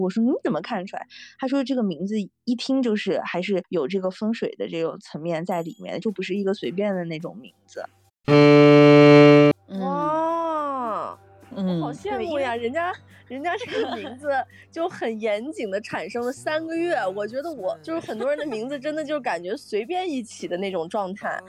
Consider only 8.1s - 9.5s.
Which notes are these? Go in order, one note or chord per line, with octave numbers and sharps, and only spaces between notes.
D3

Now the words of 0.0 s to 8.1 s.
我说你怎么看出来？他说这个名字一听就是还是有这个风水的这种层面在里面，就不是一个随便的那种名字。